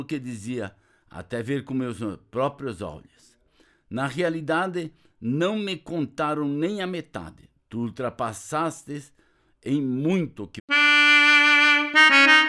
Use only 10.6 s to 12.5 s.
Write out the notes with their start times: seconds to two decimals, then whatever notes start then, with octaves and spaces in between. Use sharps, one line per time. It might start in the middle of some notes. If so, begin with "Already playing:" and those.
10.71 D4
11.95 D#4
12.10 C#4
12.27 D#4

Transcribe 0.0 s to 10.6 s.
que dizia, até ver com meus próprios olhos. Na realidade, não me contaram nem a metade. Tu ultrapassaste em muito o que